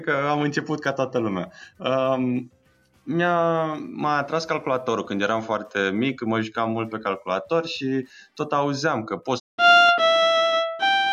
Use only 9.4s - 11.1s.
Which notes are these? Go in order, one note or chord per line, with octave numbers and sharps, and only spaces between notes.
F5
E5
G5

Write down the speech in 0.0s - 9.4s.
că am început ca toată lumea. Um, mi-a, m-a atras calculatorul când eram foarte mic, mă jucam mult pe calculator și tot auzeam că poți